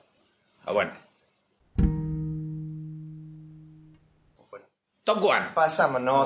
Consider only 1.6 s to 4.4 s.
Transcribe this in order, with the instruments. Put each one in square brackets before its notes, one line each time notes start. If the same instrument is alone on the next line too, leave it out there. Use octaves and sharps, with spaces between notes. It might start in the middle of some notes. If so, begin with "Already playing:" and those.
[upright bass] D#3 D#4